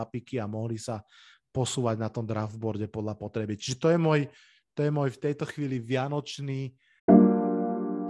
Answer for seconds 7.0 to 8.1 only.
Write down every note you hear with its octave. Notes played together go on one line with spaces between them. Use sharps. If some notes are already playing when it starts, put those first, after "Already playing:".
F#3 G3 A#3 D4 F4